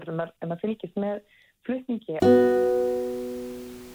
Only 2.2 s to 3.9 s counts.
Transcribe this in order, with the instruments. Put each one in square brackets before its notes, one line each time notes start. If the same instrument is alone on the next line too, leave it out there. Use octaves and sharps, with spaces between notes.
[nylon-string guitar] B3 F#4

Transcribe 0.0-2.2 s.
bara ef maður fylgist með flutningi